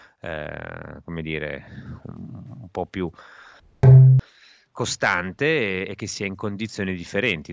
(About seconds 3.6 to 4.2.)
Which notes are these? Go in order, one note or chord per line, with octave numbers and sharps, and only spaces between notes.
C3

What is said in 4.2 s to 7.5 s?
costante e, che sia in condizioni differenti.